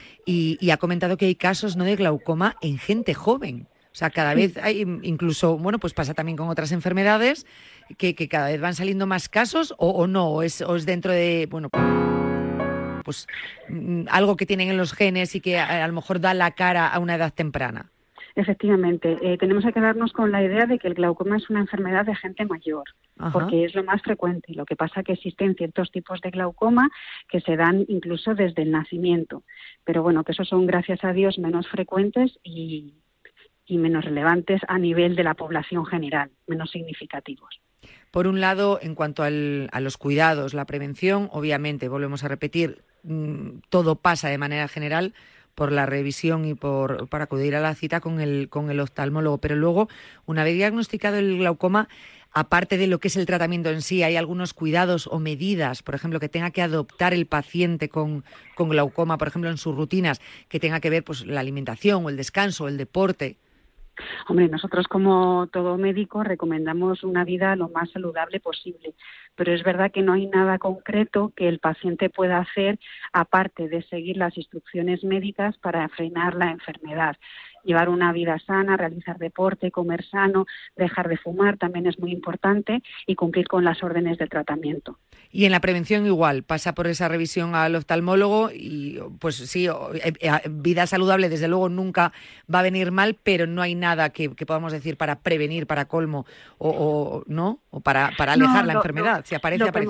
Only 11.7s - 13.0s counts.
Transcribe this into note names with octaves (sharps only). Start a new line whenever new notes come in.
F2 C#3 F3 B3 C#5
C#5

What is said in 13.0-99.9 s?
pues mm, algo que tienen en los genes y que a, lo mejor da la cara a una edad temprana. Efectivamente, eh, tenemos que quedarnos con la idea de que el glaucoma es una enfermedad de gente mayor, porque es lo más frecuente. Lo que pasa es que existen ciertos tipos de glaucoma que se dan incluso desde el nacimiento, pero bueno, que esos son, gracias a Dios, menos frecuentes y, y menos relevantes a nivel de la población general, menos significativos. Por un lado, en cuanto a los cuidados, la prevención, obviamente, volvemos a repetir, mm, todo pasa de manera general por la revisión y por para acudir a la cita con el con el oftalmólogo, pero luego una vez diagnosticado el glaucoma aparte de lo que es el tratamiento en sí, hay algunos cuidados o medidas, por ejemplo, que tenga que adoptar el paciente con, con glaucoma, por ejemplo, en sus rutinas, que tenga que ver pues la alimentación o el descanso o el deporte. Hombre, nosotros como todo médico recomendamos una vida lo más saludable posible, pero es verdad que no hay nada concreto que el paciente pueda hacer aparte de seguir las instrucciones médicas para frenar la enfermedad llevar una vida sana, realizar deporte, comer sano, dejar de fumar también es muy importante y cumplir con las órdenes de tratamiento. Y en la prevención igual, pasa por esa revisión al oftalmólogo y pues sí, eh, eh, vida saludable desde luego nunca va a venir mal, pero no hay nada que, podamos decir para prevenir, para colmo o, no, o para, para alejar la enfermedad. si aparece,